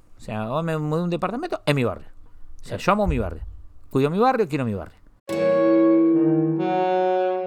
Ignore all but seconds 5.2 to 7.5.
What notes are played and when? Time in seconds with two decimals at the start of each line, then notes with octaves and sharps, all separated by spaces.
5.29 E3 A#3 C#5
6.14 D#3
6.59 F#3